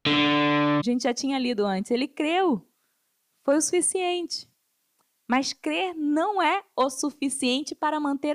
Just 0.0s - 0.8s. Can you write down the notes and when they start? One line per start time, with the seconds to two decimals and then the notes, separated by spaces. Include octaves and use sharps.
0.06 D3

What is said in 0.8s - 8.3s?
gente já tinha lido antes. Ele creu, foi o suficiente. Mas crer não é o suficiente para manter